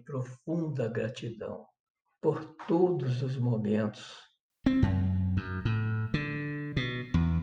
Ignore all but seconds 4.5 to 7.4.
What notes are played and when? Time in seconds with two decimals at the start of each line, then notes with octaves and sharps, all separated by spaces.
4.66 C4
4.82 F#2
5.37 F#2
5.65 A2
6.14 D3
6.77 B2
7.14 E2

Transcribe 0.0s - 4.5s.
profunda gratidão por todos os momentos